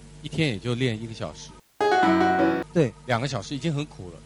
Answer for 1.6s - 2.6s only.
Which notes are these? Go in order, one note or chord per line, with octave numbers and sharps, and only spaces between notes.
G#4
F#4
F#2 E4
F#4
E3 C#4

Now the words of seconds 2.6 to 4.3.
对。两个小时已经很苦了。